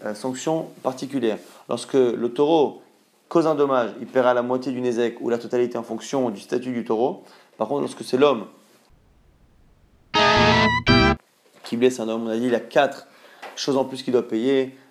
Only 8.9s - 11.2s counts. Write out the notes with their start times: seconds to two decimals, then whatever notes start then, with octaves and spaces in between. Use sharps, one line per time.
10.15 A3 D#4 G#4 D#5
10.37 E2 A#2
10.52 B5
10.88 F#1 A#2 G3 B3 E4 G5
11.00 C#2 G#3 A#3